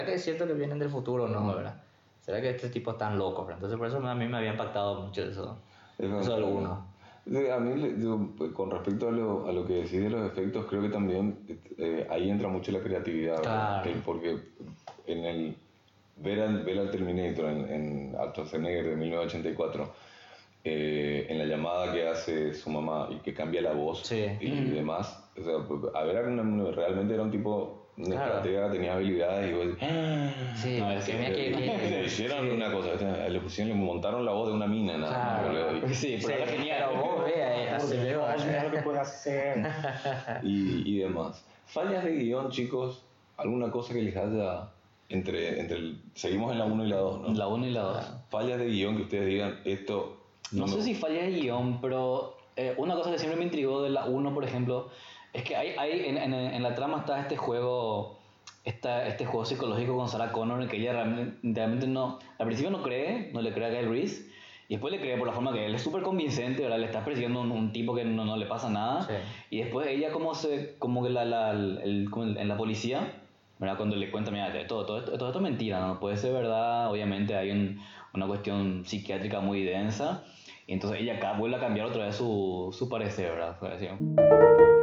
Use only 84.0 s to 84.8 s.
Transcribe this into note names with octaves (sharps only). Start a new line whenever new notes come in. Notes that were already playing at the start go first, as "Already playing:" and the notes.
Already playing: D#3 A3 D#4
D5
A4
A#4
A#4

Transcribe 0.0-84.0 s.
que es cierto que vienen del futuro o no, verdad? ¿Será que este tipo tan loco? ¿verdad? Entonces, por eso a mí me había impactado mucho eso. Eso del uno. Sí, A mí, pues, con respecto a lo, a lo que decís de los efectos, creo que también eh, ahí entra mucho la creatividad. ¿verdad? Claro. Porque en el ver al, ver al Terminator en, en Schwarzenegger de 1984, eh, en la llamada que hace su mamá y que cambia la voz Sí. y, demás, o sea, a ver, realmente era un tipo, una Claro. estratega, tenía habilidades y vos "Ah". Sí, No, que es que- mira que- que- le hicieron una cosa, ¿viste? le pusieron, le montaron la voz de una mina, nada Claro. y- Sí, pero genial. Pero vos vea, lo que puede hacer. y, y demás. Fallas de guion, chicos, alguna cosa que les haya entre, entre el, seguimos en la 1 y la 2, ¿no? La 1 y la 2. Fallas de guion que ustedes digan, esto No sé me- si falla de guion, pero eh, una cosa que siempre me intrigó de la 1, por ejemplo, es que hay, hay en, en- en la trama está este juego, esta, este juego psicológico con Sarah Connor, en que ella realmente, realmente no, al principio no cree, no le cree a Guy Reese, y después le cree por la forma que él es súper convincente, ¿verdad? Le está persiguiendo un, un tipo que no, no le pasa nada, Sí. y después ella como se, como que la, la, el- en la policía, ¿verdad? Cuando le cuenta, mira, todo, todo, esto, todo esto es mentira, no puede ser verdad, obviamente hay un- una cuestión psiquiátrica muy densa, y entonces ella acá vuelve a cambiar otra vez su, su parecer, ¿verdad?